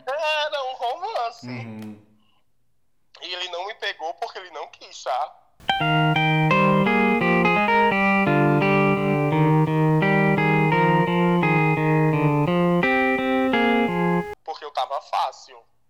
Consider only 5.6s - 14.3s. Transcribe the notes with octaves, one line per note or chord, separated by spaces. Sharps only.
G5
D#3 F5
D#3 G5
G3 C5
A#3 G#4
F3 G4
G#4
G#3
A#4
G3 G4
D3 F4
G3 G4
D3
D#3
D#3
G3 G4
D#3 G#4
F3 A#4
F3
D#3 G#4
D#3
D3
F3
C4 G4
C4
A#3 G#4
F3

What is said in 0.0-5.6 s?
Era um romance. Uhum. E ele não me pegou porque ele não quis, tá?